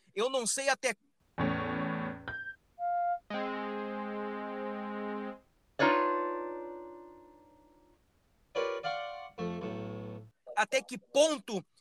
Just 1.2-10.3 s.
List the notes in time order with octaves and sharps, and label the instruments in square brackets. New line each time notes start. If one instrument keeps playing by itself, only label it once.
[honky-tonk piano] E2 A2 C#4
G6
[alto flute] F5
[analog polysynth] G#3 C4
[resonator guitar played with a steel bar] D4 D#4 F4 B4 C#5 D5
[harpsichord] F4 G4 A#4 B4 C#5 D5
D5 F5 F#5 C6 C#6
F2 A3
B1 A2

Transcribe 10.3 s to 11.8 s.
até que ponto